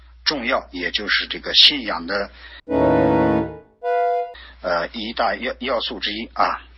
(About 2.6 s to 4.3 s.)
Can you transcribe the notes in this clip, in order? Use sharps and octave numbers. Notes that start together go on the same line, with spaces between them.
D#2 A2 A3 C#4 D#4 B4
B4 F5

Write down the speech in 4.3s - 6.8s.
呃一大要要素之一啊。